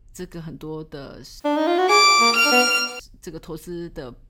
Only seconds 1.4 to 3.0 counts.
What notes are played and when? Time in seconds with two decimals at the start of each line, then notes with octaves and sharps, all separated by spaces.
1.45 D4
1.57 D#4
1.67 F4
1.78 F#4
1.89 G#4 D6
2.21 A#3
2.36 F6
2.45 D4
2.52 B3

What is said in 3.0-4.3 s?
这个投资的。